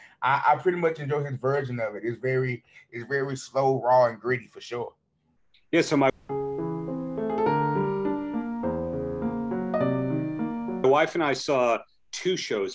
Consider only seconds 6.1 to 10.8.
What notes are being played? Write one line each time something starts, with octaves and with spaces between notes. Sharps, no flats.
C#3 G#4
E3
C4
A3
G#4
A4
D3 A#4
G3
D4
A#3
E2 C5
C#3
A#3
F#3
D#5
C3 D5
D#3
A#3
F#3